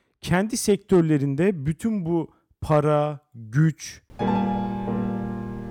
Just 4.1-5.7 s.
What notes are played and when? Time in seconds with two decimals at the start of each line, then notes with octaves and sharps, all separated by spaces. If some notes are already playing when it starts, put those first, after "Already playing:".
4.19 A#2 G3 A#3 G#5
4.27 A5
4.35 G#5
4.87 A#2 G3 A#3